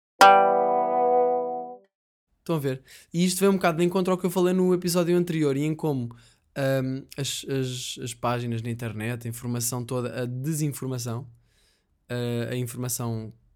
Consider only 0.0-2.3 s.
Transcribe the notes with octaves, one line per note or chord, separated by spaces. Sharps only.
E3 G3 B3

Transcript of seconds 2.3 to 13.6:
Estão a ver? E isto vem um bocado de encontro ao que eu falei no episódio anterior e em como hum, as, as, as páginas na internet, a informação toda, a desinformação, a, a informação